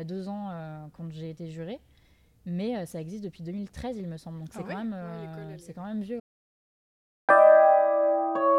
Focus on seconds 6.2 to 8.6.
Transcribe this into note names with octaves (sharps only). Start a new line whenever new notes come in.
E4 D5 D#5 G5
C#5